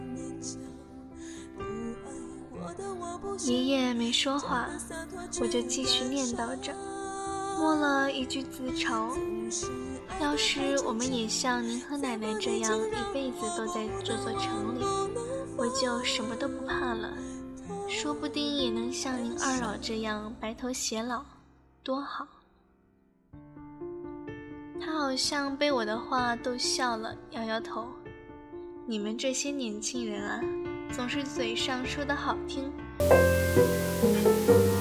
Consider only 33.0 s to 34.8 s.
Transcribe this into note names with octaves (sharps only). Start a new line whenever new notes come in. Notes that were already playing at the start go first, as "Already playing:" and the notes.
Already playing: F1 F2 D5
F2 C5
F1 B4
G#3 A#4
A4
G2 A#4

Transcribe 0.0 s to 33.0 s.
爷爷没说话，我就继续念叨着，默了一句自嘲。要是我们也像您和奶奶这样一辈子都在这座城里，我就什么都不怕了，说不定也能像您二老这样白头偕老，多好。他好像被我的话逗笑了，摇摇头。你们这些年轻人啊，总是嘴上说的好听，